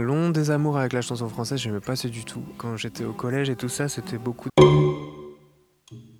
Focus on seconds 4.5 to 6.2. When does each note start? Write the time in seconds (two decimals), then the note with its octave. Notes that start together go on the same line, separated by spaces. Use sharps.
4.58 D2 C6